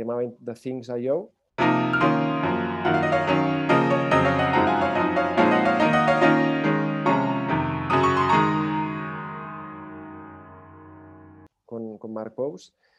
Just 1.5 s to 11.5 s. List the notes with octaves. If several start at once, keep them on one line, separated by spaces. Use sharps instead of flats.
C3 F3 A#3 D#4
F6
D#3 A#3 C#4 F4 C6 D#6
F#2 F3 A#3
F#2 D#3 A#3 F4 F#5
F5
D#5
C#5 F5
D#3 F#3 C#4
C#3 F3 A#3 D#5
C#5
F2 C#3 F#3 C4 D#5
C#5 F5
D#5 F#5
F#2 F3 G#3 C4 D#4 F#5 A#5
F5 G#5
C#5 F5
F#2 F3 C4 D#4 D#5
C#5 F5
A#2 F3 G#3 C4 D#4 C#5 F5
D#5 F#5
C#5 F5
D#3 A#3 D#4 D#5
D#5 F#5
C#5 F5
D#3 A#3 C#4 F4 D#5
D#3 G#3 C#4
C3 F3 G#3 C#4 F4 A#5 C#6
F2 C3 D#3
F#2 C#3 F#3 D#6
C#6
C6
D#3 G#3 D#4 A#5 C#6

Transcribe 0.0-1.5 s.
llamaba The Things I.O.,